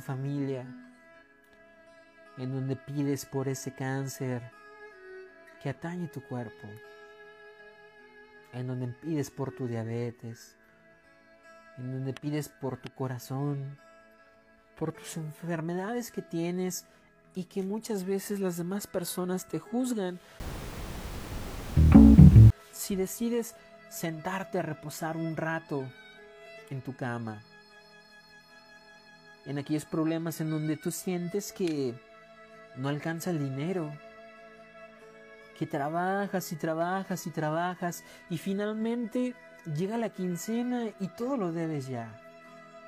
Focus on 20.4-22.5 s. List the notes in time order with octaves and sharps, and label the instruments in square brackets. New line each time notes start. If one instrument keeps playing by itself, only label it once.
[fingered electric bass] D#1
C2 A3 C#4
A#1 E2 D3 F#3
C2 A2